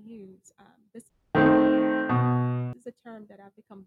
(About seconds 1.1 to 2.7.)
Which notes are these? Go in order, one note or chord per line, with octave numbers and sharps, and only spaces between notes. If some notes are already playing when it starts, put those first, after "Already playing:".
D#3 A3 C4
B2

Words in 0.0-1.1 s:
use. Um, this